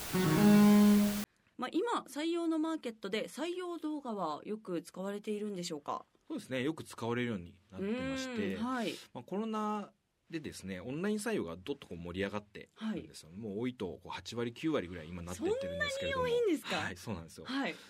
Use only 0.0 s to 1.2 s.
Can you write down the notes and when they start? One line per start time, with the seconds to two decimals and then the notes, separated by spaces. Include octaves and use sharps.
0.14 F#3
0.26 D#3
0.37 G#3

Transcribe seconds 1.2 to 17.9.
まあ、今採用のマーケットで採用動画はよく使われているんでしょうか？そうですねよく使われるようになってまして、うんはい。まあ、コロナ でですねオンライン採用がどっとこう盛り上がってるんですよ、もう多いとこう8割9割ぐらい今なってってるんですけれどもそんなに多いんですかはいそうなんですよ、はい。